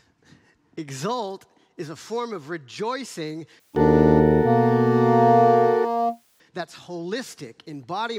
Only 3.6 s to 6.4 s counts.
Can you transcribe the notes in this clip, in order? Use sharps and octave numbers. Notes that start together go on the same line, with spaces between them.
D#2 D4 F#4 A4 A#4
B2 A#3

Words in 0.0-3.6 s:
Exult is a form of rejoicing